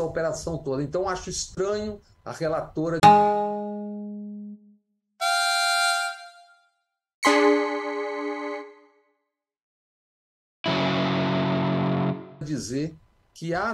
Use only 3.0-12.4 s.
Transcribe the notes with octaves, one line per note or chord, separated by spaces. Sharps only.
G#3
F5 G5
D4 G#4 C6 B6 C#7
C#3 F#3 E4